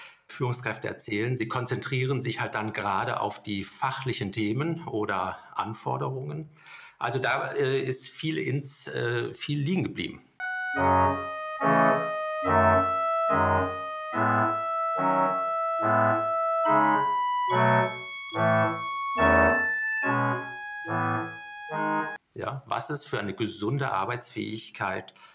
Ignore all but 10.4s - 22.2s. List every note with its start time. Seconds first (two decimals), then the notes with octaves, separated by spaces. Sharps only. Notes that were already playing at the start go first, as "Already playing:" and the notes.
Already playing: F#5
10.76 F#2 C#3 F#3 C#4 D#5
11.60 C#3 E3 A3 C#4 D#5
12.44 F#2 D#3 A3 E5
13.29 F#2 D#3 G#3 D#5
14.13 A2 G#3 B3 E5
14.97 D#3 F#3 C#4
15.81 A2 G#3 B3
16.65 C#3 G#3 D#4 B5
17.50 B2 F#3 A3 C#6
18.33 A2 E3 A3 C#6
19.18 E2 D#3 A3 C#4 A5
20.02 B2 G#3 C#4 G#5
20.87 A2 E3 B3
21.70 D#3 G#3 D#4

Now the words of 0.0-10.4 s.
Führungskräfte erzählen, sie konzentrieren sich halt dann gerade auf die fachlichen Themen oder Anforderungen. Also da äh, ist viel ins äh, viel liegen geblieben